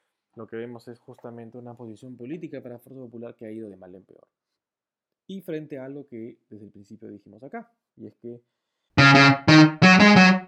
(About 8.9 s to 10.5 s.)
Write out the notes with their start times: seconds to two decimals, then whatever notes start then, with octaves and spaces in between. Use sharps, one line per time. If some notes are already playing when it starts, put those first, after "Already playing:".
8.98 C#3
9.15 C#3
9.48 D#3
9.83 F#3
10.00 G#3
10.16 F#3